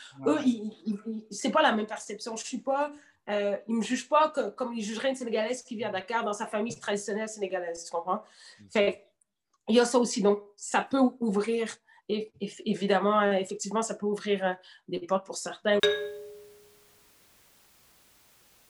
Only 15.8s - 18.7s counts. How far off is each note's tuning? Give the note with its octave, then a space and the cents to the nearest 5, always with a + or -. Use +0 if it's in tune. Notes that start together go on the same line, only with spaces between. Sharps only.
G#4 +0 D5 +0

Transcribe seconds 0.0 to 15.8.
Ouais. Eux, ils, ils- ils- c'est pas la même perception. Je suis pas. Euh, ils me jugent pas que, comme ils jugeraient une Sénégalaise qui vit à Dakar dans sa famille traditionnelle sénégalaise. Tu comprends? Fait, il y a ça aussi. Donc, ça peut ouvrir. Et, et- évidemment, euh, effectivement, ça peut ouvrir euh, des portes pour certains.